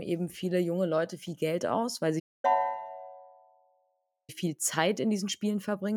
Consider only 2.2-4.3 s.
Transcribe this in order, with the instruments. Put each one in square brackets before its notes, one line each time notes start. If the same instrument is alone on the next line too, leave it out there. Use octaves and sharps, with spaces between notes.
[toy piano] C#5 E5 F#5 A5 B5